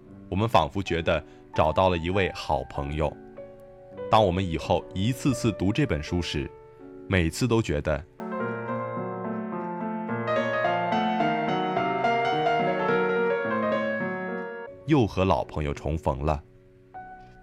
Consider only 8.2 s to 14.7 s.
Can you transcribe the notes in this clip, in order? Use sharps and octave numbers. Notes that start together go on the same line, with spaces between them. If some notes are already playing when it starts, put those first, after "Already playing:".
Already playing: F#3 A3
C5
A#2 A#4
A#2 C5
F#3
A3
F3
A3
A#2
D#5
A#2 C#5
D#5
F3 F5
A3 F#5
D#3 F5
F#3 F#5
C3 F5
A#3 F5
F#5
D#3
F5
F#3
C#5
A4
F#3 A#4
A#4
A#3
C#5
A2
C5
D#5
A2 C#5
F#3
A#3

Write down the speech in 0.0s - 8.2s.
我们仿佛觉得找到了一位好朋友；当我们以后一次次读这本书时，每次都觉得